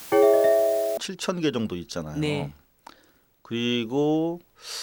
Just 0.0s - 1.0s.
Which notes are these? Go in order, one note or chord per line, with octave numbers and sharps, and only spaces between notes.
E4 G#4 C#5 G5
E5
D#5
E5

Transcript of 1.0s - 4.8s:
7천 개 정도 있잖아요. 네. 그리고